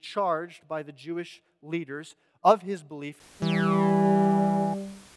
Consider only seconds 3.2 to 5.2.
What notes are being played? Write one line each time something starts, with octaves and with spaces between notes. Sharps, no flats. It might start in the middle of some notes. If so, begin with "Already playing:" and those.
E3 G3